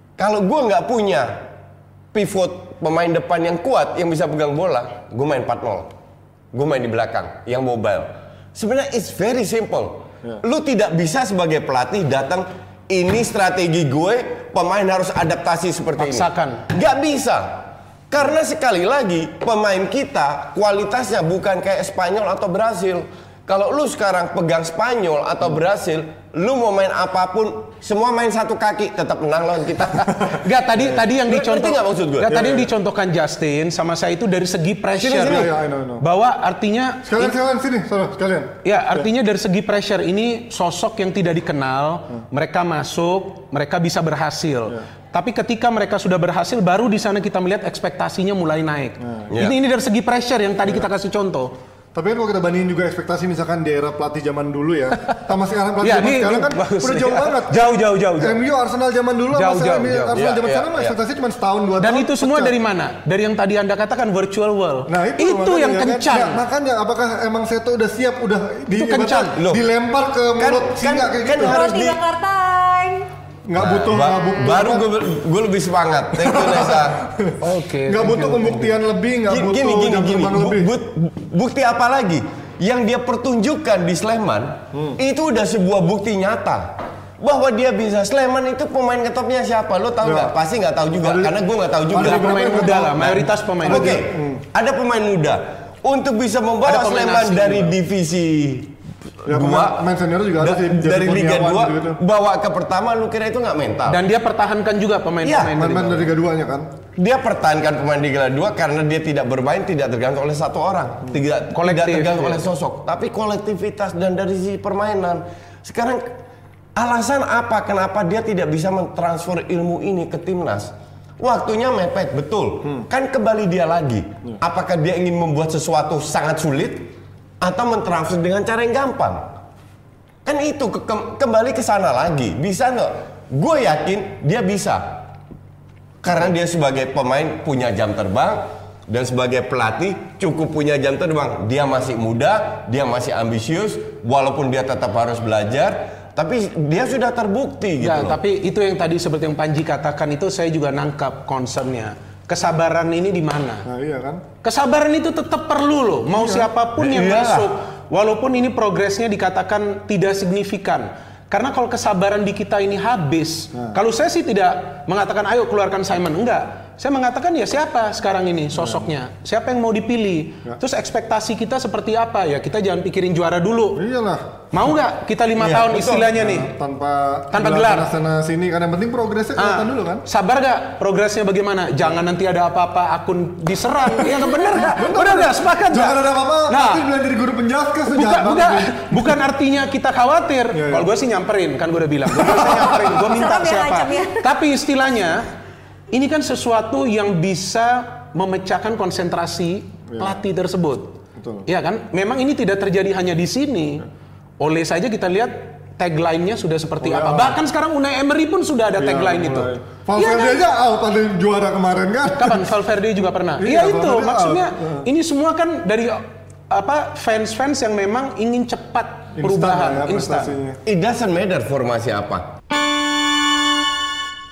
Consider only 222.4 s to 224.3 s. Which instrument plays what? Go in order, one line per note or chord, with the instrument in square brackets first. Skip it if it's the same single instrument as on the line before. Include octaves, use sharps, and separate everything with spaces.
[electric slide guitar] D4 [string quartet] C#6 F#6 A6